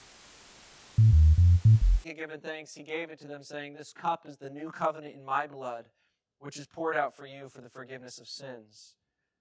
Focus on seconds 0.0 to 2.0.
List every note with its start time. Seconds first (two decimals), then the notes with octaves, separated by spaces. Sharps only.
0.98 A2
1.12 D#2
1.38 F2
1.65 A2
1.81 F1